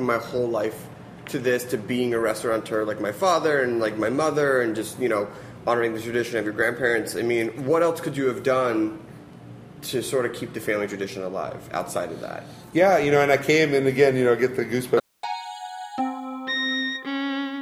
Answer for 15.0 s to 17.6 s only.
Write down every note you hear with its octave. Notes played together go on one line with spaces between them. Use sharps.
F#5 G#5 A#5
C4
A#6
C#4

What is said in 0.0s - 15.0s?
my whole life to this to being a restaurateur like my father and like my mother and just you know honoring the tradition of your grandparents. I mean, what else could you have done to sort of keep the family tradition alive outside of that? Yeah, you know, and I came and again, you know, get the goosebumps.